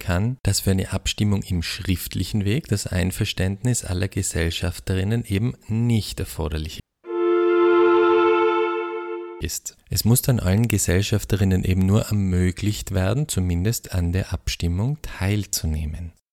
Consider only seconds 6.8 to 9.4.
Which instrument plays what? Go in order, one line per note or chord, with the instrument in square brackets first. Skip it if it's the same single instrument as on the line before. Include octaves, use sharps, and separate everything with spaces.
[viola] F4 A4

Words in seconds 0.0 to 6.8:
kann, dass für eine Abstimmung im schriftlichen Weg das Einverständnis aller Gesellschafterinnen eben nicht erforderlich